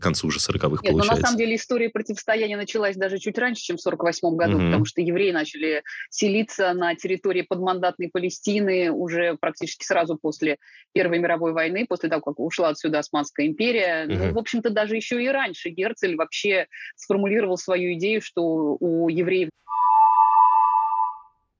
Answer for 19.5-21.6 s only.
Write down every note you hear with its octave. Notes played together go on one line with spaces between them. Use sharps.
A5 B5 D6